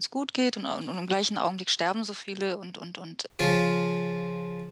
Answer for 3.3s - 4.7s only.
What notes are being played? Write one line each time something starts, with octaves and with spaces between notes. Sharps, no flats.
C#3 F3 F4